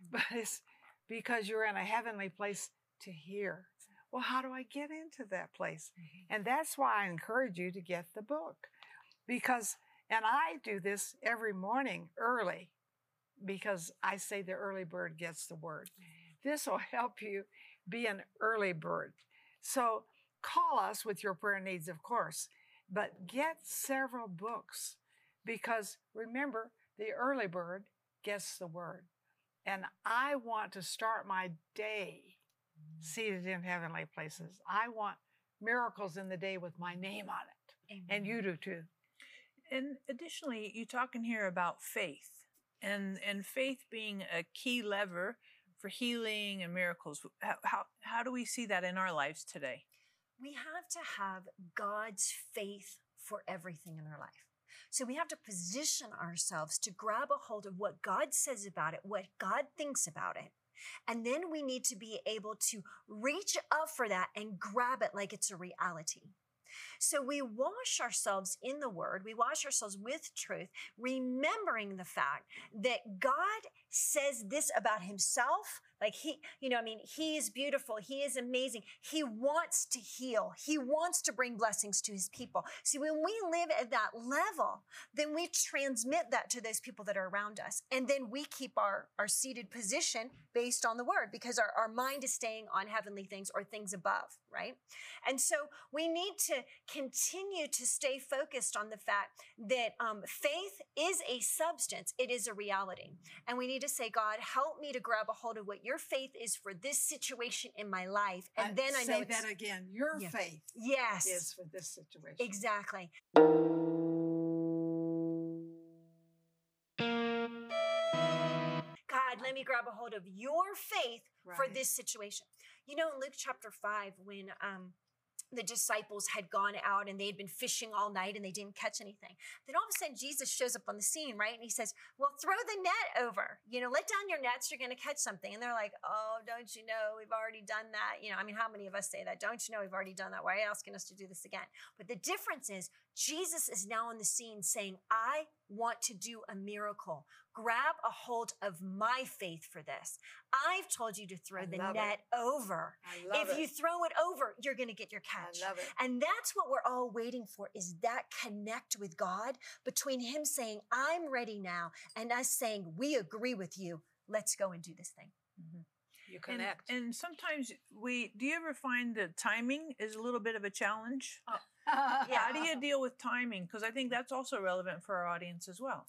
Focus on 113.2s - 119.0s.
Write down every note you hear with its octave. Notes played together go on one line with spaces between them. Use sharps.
D#3 E3
A#3
D5 E5
D#3 E3 B3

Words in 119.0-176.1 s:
God, let me grab a hold of your faith for this situation. You know, in Luke chapter 5, when um, the disciples had gone out and they had been fishing all night and they didn't catch anything. Then all of a sudden, Jesus shows up on the scene, right? And he says, Well, throw the net over. You know, let down your nets, you're going to catch something. And they're like, Oh, don't you know? We've already done that. You know, I mean, how many of us say that? Don't you know we've already done that? Why are you asking us to do this again? But the difference is, Jesus is now on the scene saying, I want to do a miracle. Grab a hold of my faith for this. I've told you to throw I the love it. net over. If it. you throw it over, you're going to get your I catch. love it. And that's what we're all waiting for is that connect with God between him saying, I'm ready now, and us saying, we agree with you. Let's go and do this thing. Mm-hmm. You And, connect. and sometimes we do you ever find that timing is a little bit of a challenge? Oh. yeah How do you deal with timing? Because I think that's also relevant for our audience as well.